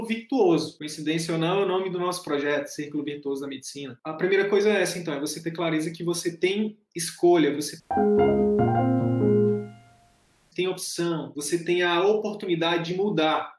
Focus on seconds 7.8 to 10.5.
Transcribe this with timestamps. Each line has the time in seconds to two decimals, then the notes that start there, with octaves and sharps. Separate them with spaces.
7.91 G5
7.97 G#3 F5
8.17 C#2 F5
8.28 D#5
8.39 G#3
8.59 A#2 F5
8.68 G5
8.75 C4 F5
9.00 A#2
9.21 G#3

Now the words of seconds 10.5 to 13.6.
tem opção, você tem a oportunidade de mudar.